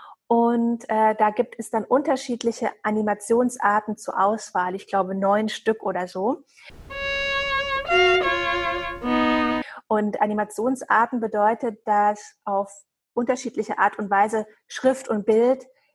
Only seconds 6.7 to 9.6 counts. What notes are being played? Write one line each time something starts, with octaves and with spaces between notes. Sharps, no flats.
C#5
F#4 F5
F4 C#5
B3 D#4